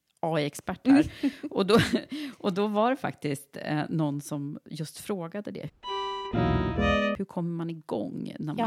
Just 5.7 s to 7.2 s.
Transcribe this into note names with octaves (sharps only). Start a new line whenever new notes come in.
G4 B5
B1 E2 A#2 D3 F#3 D#4 E4 F5
G#3 B3 D5 D#5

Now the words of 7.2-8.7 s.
Hur kommer man igång när ja.